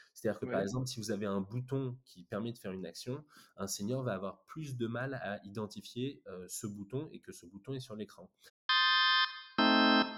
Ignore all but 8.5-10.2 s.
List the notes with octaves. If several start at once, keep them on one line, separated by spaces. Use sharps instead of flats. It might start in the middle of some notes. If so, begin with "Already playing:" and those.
C6 D#6 G6 A6
A3 C4 D#4 E6 G6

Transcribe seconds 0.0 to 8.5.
C'est-à-dire que par exemple, si vous avez un bouton qui permet de faire une action, un senior va avoir plus de mal à identifier euh, ce bouton et que ce bouton est sur l'écran.